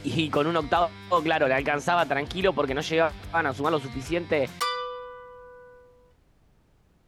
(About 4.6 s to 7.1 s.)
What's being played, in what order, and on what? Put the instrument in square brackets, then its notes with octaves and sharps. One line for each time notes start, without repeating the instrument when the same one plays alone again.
[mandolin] B4 B5 D6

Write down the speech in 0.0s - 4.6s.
Y con un octavo, claro, le alcanzaba tranquilo porque no llegaban a sumar lo suficiente.